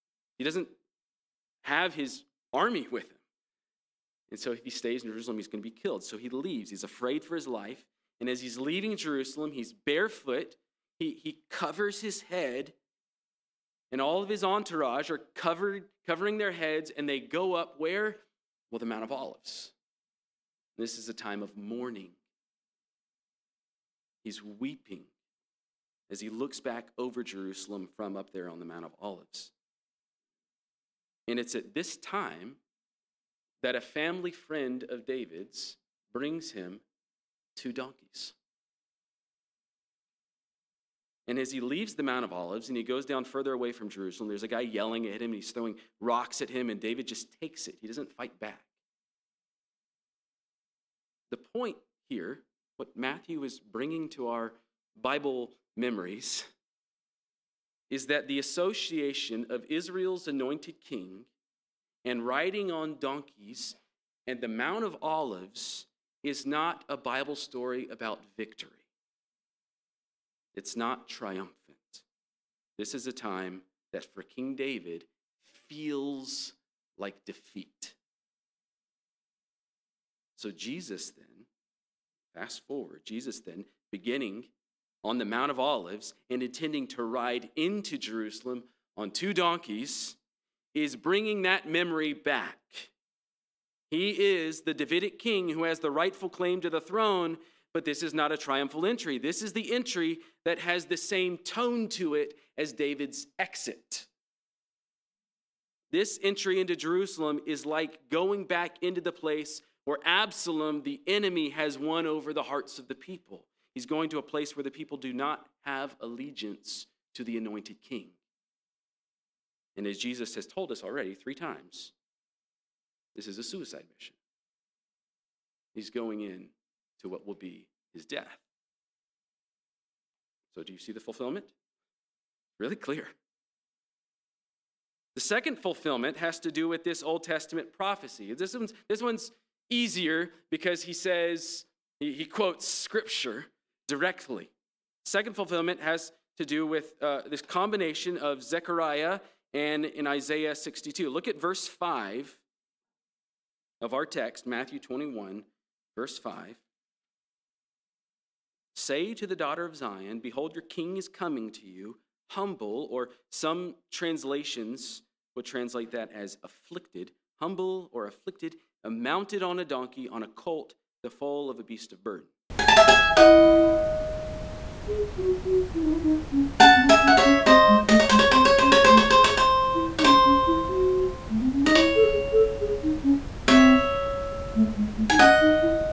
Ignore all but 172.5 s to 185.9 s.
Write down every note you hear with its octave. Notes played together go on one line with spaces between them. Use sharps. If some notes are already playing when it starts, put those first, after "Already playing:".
G#5
A5
E5 G#5
E5 G#5
E4 D#5 F#5
G#4
F#4
F#4
E4
D#4
E4
D#4
C#4
C#4 F#5 A5
C4
C#4
E5 G#5
C#4
F#5
C#5 E5
C#4
C4 C5 D#5
G#3
A3 D#5
C#5
G#3 C5
C#5
C4 C5
C#5
C#4 C5
C#5
A3 C5
C#5
C5
G#4
C#5
C5
E4
D#4 C#5
C#4 C5
C#4
E4
F#4
A3
C4
C#4
D#4 D#5
E4 C#5
A4
G#4
A4
G#4
D#4
C#4
C4 C#5 E5
A3
G#3
A3
D#4 G#5
C#4 D#5 F#5
D#4
E4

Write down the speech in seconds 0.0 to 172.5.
He doesn't have his army with him. And so if he stays in Jerusalem, he's going to be killed. So he leaves. He's afraid for his life. And as he's leaving Jerusalem, he's barefoot. He, he covers his head and all of his entourage are covered, covering their heads, and they go up where? Well, the Mount of Olives. This is a time of mourning. He's weeping as he looks back over Jerusalem from up there on the Mount of Olives. And it's at this time that a family friend of David's brings him two donkeys. And as he leaves the Mount of Olives and he goes down further away from Jerusalem, there's a guy yelling at him and he's throwing rocks at him, and David just takes it. He doesn't fight back. The point here, what Matthew is bringing to our Bible memories, is that the association of Israel's anointed king and riding on donkeys and the Mount of Olives is not a Bible story about victory. It's not triumphant. This is a time that for King David feels like defeat. So, Jesus then, fast forward, Jesus then, beginning on the Mount of Olives and intending to ride into Jerusalem on two donkeys, is bringing that memory back. He is the Davidic king who has the rightful claim to the throne, but this is not a triumphal entry. This is the entry that has the same tone to it as David's exit. This entry into Jerusalem is like going back into the place where Absalom, the enemy, has won over the hearts of the people. He's going to a place where the people do not have allegiance to the anointed king. And as Jesus has told us already three times, this is a suicide mission. He's going in to what will be his death. So, do you see the fulfillment? Really clear. The second fulfillment has to do with this Old Testament prophecy. This one's, this one's easier because he says, he, he quotes scripture directly. Second fulfillment has to do with uh, this combination of Zechariah and in Isaiah 62. Look at verse 5 of our text, Matthew 21, verse 5. Say to the daughter of Zion, Behold, your king is coming to you, humble, or some translations would translate that as afflicted, humble or afflicted, uh, mounted on a donkey, on a colt, the foal of a beast of burden.